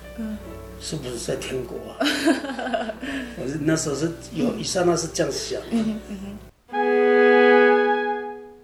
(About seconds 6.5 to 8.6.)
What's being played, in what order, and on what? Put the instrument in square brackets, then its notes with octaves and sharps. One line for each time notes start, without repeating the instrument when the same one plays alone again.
[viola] B3 G#4 [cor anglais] G#5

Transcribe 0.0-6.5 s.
嗯，是不是在天国啊？我是那时候是有一刹那是这样想。嗯哼嗯哼。